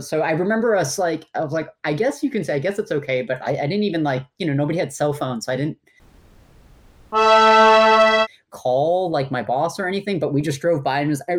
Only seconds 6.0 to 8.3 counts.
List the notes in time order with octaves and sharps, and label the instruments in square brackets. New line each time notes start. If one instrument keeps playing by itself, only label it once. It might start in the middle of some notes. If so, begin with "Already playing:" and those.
[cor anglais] A3 [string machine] E5